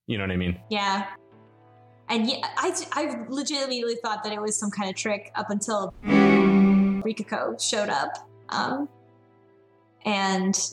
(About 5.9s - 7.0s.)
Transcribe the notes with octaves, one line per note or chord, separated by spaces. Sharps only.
E3 G#3 C#4 F#4 G4
G3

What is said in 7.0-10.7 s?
Rikako showed up. Um, and